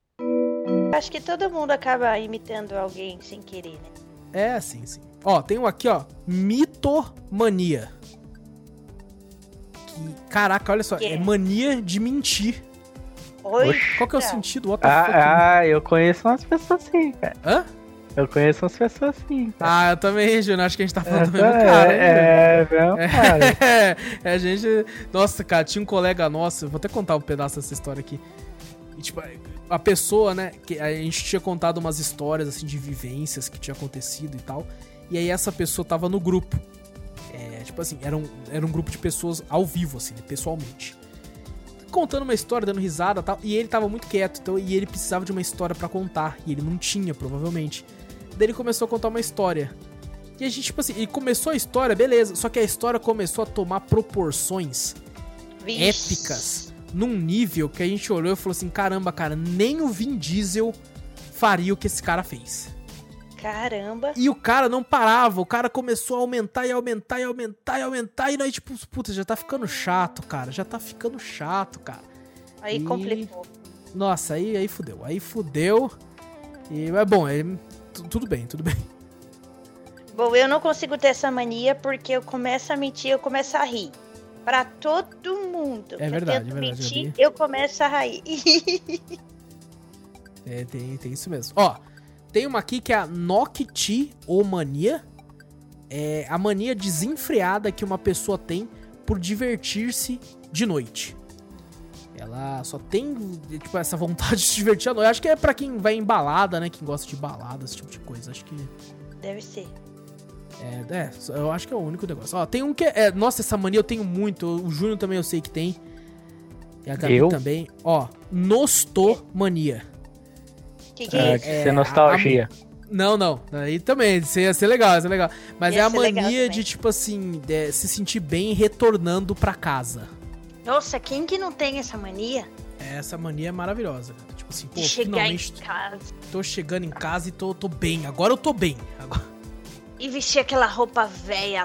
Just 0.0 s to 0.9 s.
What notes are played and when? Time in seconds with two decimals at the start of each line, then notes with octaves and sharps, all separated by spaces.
0.19 B3 E4 B4 D5
0.65 F#3 B3 E4 B4 D5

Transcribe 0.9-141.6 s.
acho que todo mundo acaba imitando alguém sem querer, né? É, sim, sim. Ó, tem um aqui, ó. Mitomania. Que, caraca, olha só. Que É é? mania de mentir. Oi? Qual que é o sentido? What the fuck? Ah, ah, eu conheço umas pessoas assim, cara. Hã? Eu conheço umas pessoas assim, cara. Ah, eu também, Júnior. Acho que a gente tá falando do é, mesmo cara, hein, Júnior? é, é, mesmo cara. É, é, a gente. Nossa, cara, tinha um colega nosso, vou até contar um pedaço dessa história aqui. E, tipo, a pessoa, né, que a gente tinha contado umas histórias, assim, de vivências que tinha acontecido e tal. E aí essa pessoa tava no grupo. É, tipo assim, era um, era um grupo de pessoas ao vivo, assim, né, pessoalmente. Contando uma história, dando risada e tal. E ele tava muito quieto, então, e ele precisava de uma história pra contar. E ele não tinha, provavelmente. Daí ele começou a contar uma história. E a gente, tipo assim, e começou a história, beleza. Só que a história começou a tomar proporções Vixe. épicas num nível que a gente olhou e falou assim: caramba, cara, nem o Vin Diesel faria o que esse cara fez. Caramba. E o cara não parava, o cara começou a aumentar e aumentar e aumentar e aumentar. E nós, tipo, puta, já tá ficando chato, cara. Já tá ficando chato, cara. Aí E- complicou. Nossa, aí, aí fudeu. Aí fudeu. E, mas bom, tu- tudo bem, tudo bem. Bom, eu não consigo ter essa mania porque eu começo a mentir, eu começo a rir. Pra todo mundo. É Eu verdade, tento é verdade, mentir, Gabi. eu começo a rir. É, tem, tem isso mesmo. Ó, tem uma aqui que é a Nocti ou mania. É a mania desenfreada que uma pessoa tem por divertir-se de noite. Ela só tem, tipo, essa vontade de se divertir à noite. Acho que é pra quem vai em balada, né? Quem gosta de balada, esse tipo de coisa. Acho que. Deve ser. É, é, eu acho que é o único negócio. Ó, tem um que é. Nossa, essa mania eu tenho muito. O Júnior também eu sei que tem. E a Gabi Eu? também. Ó, nostomania. Que que é de isso? é, ser nostalgia. Não, não. Aí também, isso ia ser legal, ia ser legal. Mas Ia é a mania de, tipo assim, de se sentir bem retornando pra casa. Nossa, quem que não tem essa mania Essa mania é maravilhosa. Tipo assim, pô, chegar em finalmente casa tô chegando em casa e tô, tô bem. Agora eu tô bem. Agora... e vestir aquela roupa velha